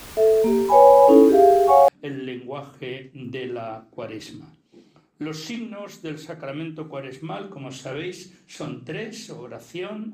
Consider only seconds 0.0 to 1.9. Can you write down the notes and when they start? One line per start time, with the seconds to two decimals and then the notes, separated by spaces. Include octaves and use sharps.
0.17 A4 E5
0.44 A#3 G4
0.69 B4 C#5 G5 G#5 B5
1.08 C#4 D#4 E4 A4
1.29 G4 G#4 E5 F5
1.67 C#5 F5 F#5 G#5 C#6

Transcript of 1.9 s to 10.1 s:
el lenguaje de la cuaresma. Los signos del sacramento cuaresmal, como sabéis, son tres, oración,